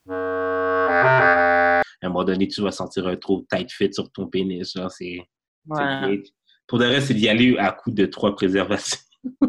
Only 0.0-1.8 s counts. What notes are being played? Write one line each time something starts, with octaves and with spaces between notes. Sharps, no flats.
F#2
F2
C3
F2
F2